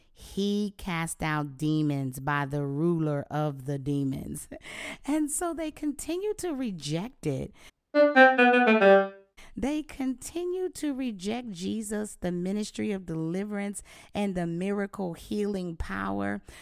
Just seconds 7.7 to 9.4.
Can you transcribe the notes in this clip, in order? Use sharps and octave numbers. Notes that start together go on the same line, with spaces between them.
D4
C4
B3
B3
A3
G3